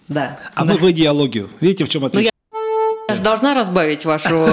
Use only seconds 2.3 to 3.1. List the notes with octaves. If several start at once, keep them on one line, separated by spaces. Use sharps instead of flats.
A4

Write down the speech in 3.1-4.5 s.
Ну, я же должна разбавить вашу